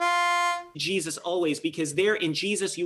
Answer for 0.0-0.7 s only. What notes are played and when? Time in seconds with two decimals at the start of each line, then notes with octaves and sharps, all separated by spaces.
0.01 F4